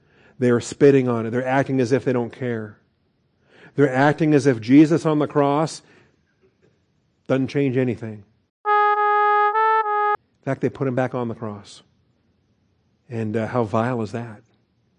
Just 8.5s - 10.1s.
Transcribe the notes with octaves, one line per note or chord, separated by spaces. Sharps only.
G#4
G#4
A4
G#4